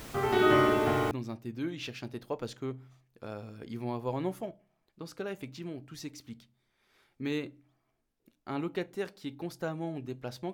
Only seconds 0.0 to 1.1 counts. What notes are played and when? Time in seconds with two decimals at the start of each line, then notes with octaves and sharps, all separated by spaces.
0.14 A#2 G4
0.23 A4
0.32 A3 F#4
0.41 D#4
0.50 A#2 D4
0.68 A3
0.86 A#2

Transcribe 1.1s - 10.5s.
dans un T2, ils cherchent un T3 parce que euh, ils vont avoir un enfant. Dans ce cas-là, effectivement, tout s'explique. Mais un locataire qui est constamment en déplacement